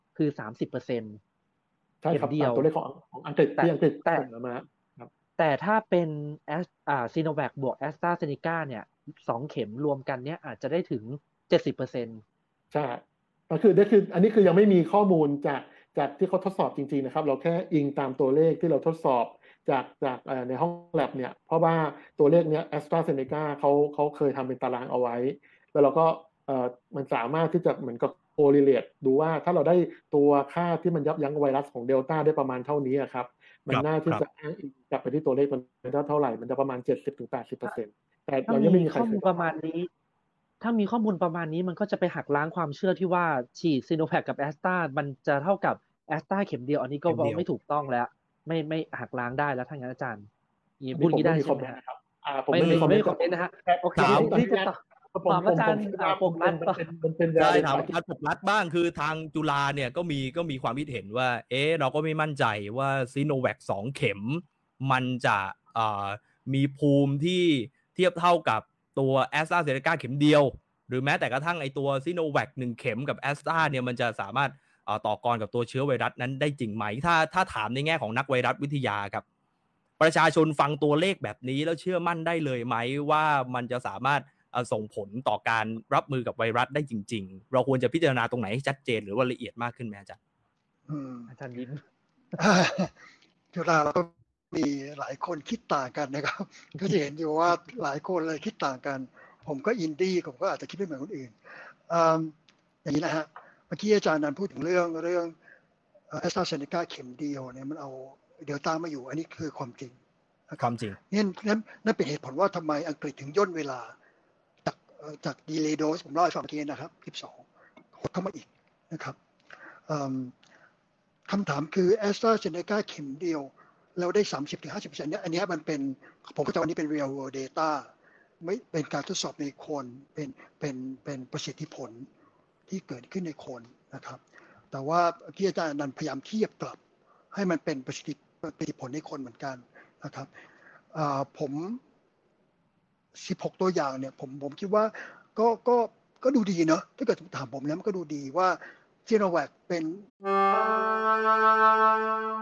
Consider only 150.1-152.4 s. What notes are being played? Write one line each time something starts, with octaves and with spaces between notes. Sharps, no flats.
G3
A3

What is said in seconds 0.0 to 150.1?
คือสามสิบเปอร์เซ็นต์ใช่ครับตัวเลขของของอังกฤษที่อังกฤษแต่มาครับแต่ถ้าเป็นแอสอ่าซีโนแวคบวกแอสตราเซเนกาเนี่ยสองเข็มรวมกันเนี่ยอาจจะได้ถึงเจ็ดสิบเปอร์เซ็นต์ใช่ก็คือนี่คือ อันนี้คือยังไม่มีข้อมูลจากจากที่เขาทดสอบจริงๆนะครับ เราแค่อิงตามตัวเลขที่เราทดสอบจากจากในห้องแลบเนี่ยเพราะว่าตัวเลขเนี้ยแอสตราเซเนกาเขาเขาเคยทำเป็นตารางเอาไว้แล้วเราก็เอ่อมันสามารถที่จะเหมือนกับโคเรเลตดูว่าถ้าเราได้ตัวค่าที่มันยับยั้งไวรัสของเดลต้าได้ประมาณเท่านี้ครับมันน่าที่จะอ้างอิงกลับไปที่ตัวเลขมันเท่าไหร่ มันจะประมาณเจ็ดสิบถึงแปดสิบเปอร์เซ็นต์แต่เรายังไม่มีข้อมูลประมาณนี้ถ้ามีข้อมูลประมาณนี้มันก็จะไปหักล้างความเชื่อที่ว่าฉีดซีโนแวคกับแอสตรามันจะเท่ากับแอสตราเข็มเดียวอันนี้ก็ไม่ถูกต้องแล้วไม่ไม่หักล้างได้แล้วถ้างั้นอาจารย์พูดงี้ได้ใช่ไหมครับไม่มีไม่มีคอมเมนต์นะฮะโอเคที่จะถามอาจารย์ปกรัดใช่ถามอาจารย์ปกรัดบ้างคือทางจุฬาเนี่ยก็มีก็มีความคิดเห็นว่า เอ๊เราก็ไม่มั่นใจว่าซีโนแวคสองเข็มมันจะมีภูมิที่เทียบเท่ากับตัวแอสตราเซเนกาเข็มเดียวหรือแม้แต่กระทั่งไอตัวซีโนแวคหนึ่งเข็มกับแอสตราเนี่ยมันจะสามารถต่อกรกับตัวเชื้อไวรัสนั้นได้จริงไหม ถ้าถ้าถามในแง่ของนักไวรัสวิทยาครับประชาชนฟังตัวเลขแบบนี้แล้วเชื่อมั่นได้เลยไหมว่ามันจะสามารถส่งผลต่อการรับมือกับไวรัสได้จริง ๆ เราควรจะพิจารณาตรงไหนให้ชัดเจนหรือว่าละเอียดมากขึ้นไหมอาจารย์อาจารย์ยิ้มจุฬาเราก็มีหลายคนคิดต่างกันนะครับก็จะเห็นอยู่ว่าหลายคนเลยคิดต่างกันผมก็อินดี้ผมก็อาจจะคิดไม่เหมือนคนอื่นอย่างนี้นะฮะเมื่อกี้อาจารย์นันพูดถึงเรื่องเรื่องแอสตราเซเนกาเข็มเดียวเนี่ยมันเอาเดลต้ามาอยู่ อันนี้คือความจริงความจริงนี่นั้นนั่นเป็นเหตุผลว่าทำไมอังกฤษถึงย่นเวลาจากจากดีเลย์โดสผมเล่าให้ฟังเมื่อกี้นะครับคลิปสองหดเข้ามาอีกนะครับคำถามคือแอสตราเซเนกาเข็มเดียวเราได้สามสิบถึงห้าสิบเปอร์เซ็นต์เนี่ยอันนี้มันเป็น ผมก็จะวันนี้เป็น real world data ไม่เป็นการทดสอบในคนเป็นเป็นเป็นประสิทธิผลที่เกิดขึ้นในคนนะครับแต่ว่าที่อาจารย์นันพยายามเทียบกลับให้มันเป็นประสิทธิประสิทธิผลในคนเหมือนกันนะครับผม 16 ตัวอย่างเนี่ยผมผมคิดว่า ก็ก็ก็ดูดีเนาะถ้าเกิดถามผมแล้วมันก็ดูดีว่าซีโนแวคเป็น